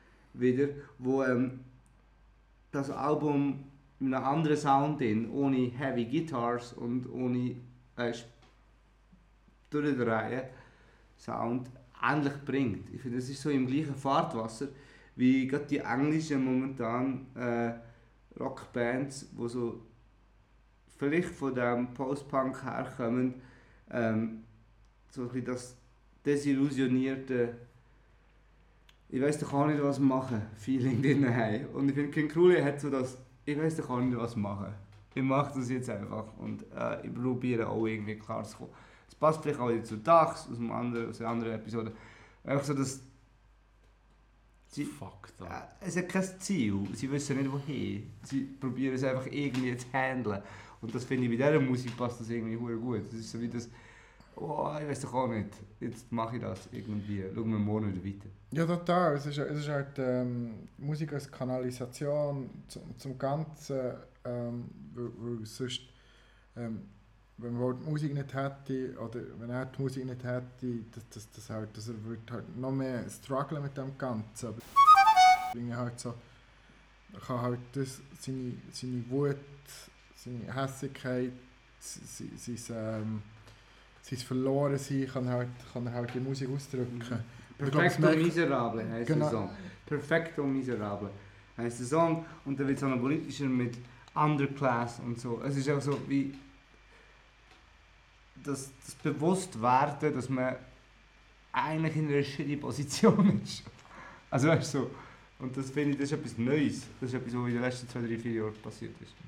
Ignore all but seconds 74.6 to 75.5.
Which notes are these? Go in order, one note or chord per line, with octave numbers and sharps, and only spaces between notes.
C#6
D#6
G5
A5
F#5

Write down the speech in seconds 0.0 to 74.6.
wieder, wo ähm, das Album mit einem anderen Sound drin, ohne Heavy Guitars und ohne äh, durchdrehen Sound ähnlich bringt. Ich finde, das ist so im gleichen Fahrtwasser wie gerade die englischen momentan äh, Rockbands, wo so vielleicht von dem Post-Punk herkommen, ähm, so ein bisschen das desillusionierte ich weiß doch auch nicht was machen Feeling drin haben. Und ich finde King Krule hat so das ich weiß doch auch nicht was machen. Ich mache das jetzt einfach und äh, ich probiere auch irgendwie klar zu kommen. Es passt vielleicht auch jetzt zu Dachs aus, einem anderen, aus einer anderen Episode. Einfach so, dass sie, Fuck da. äh, es hat kein Ziel, sie wissen nicht wohin. Sie probieren es einfach irgendwie zu handeln. Und das finde ich bei dieser Musik passt das irgendwie hure gut. Das ist so wie das, oh, ich weiß doch auch nicht, jetzt mache ich das irgendwie. Schauen wir morgen wieder weiter. Ja, total. Es ist, es ist halt ähm, Musik als Kanalisation zum, zum Ganzen, ähm, weil, weil sonst, ähm, wenn man halt die Musik nicht hätte, oder wenn er die Musik nicht hätte, dass, dass, dass, halt, dass er würde halt noch mehr strugglen mit dem Ganzen, aber